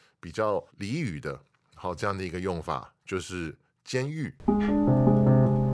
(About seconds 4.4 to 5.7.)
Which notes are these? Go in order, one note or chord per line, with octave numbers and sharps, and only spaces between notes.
G#3
D4
C3
G#3
C3
C3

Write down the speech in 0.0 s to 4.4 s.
比较俚语的，好这样的一个用法，就是监狱。